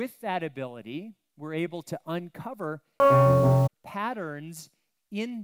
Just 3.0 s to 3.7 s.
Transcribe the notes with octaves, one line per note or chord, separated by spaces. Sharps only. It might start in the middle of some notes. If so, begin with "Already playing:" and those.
Already playing: C#4
C3
F2
C3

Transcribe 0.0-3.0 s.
with that ability, we're able to uncover